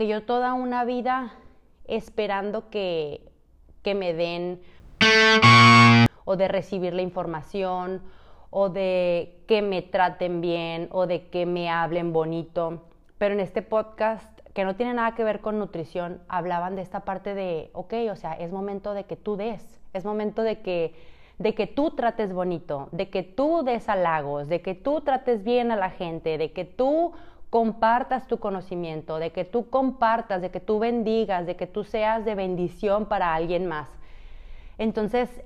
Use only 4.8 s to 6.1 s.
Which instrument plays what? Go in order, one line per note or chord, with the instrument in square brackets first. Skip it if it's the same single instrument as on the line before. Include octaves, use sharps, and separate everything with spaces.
[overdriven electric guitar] A3
[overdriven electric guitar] A#2 [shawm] C#6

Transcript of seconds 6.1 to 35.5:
o de recibir la información o de que me traten bien o de que me hablen bonito. Pero en este podcast, que no tiene nada que ver con nutrición, hablaban de esta parte de, ok, o sea, es momento de que tú des, es momento de que, de que tú trates bonito, de que tú des halagos, de que tú trates bien a la gente, de que tú compartas tu conocimiento, de que tú compartas, de que tú bendigas, de que tú seas de bendición para alguien más. Entonces,